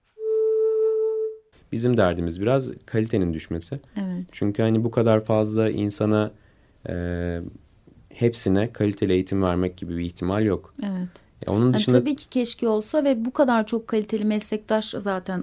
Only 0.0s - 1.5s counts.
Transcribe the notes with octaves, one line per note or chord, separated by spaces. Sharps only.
A4